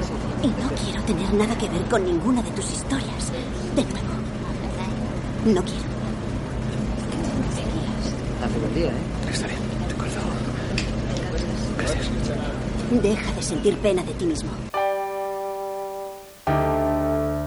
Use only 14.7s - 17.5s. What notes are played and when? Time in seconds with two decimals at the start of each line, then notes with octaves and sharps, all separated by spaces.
14.74 G3 D5 G5
16.47 D2 A3 D#4 G4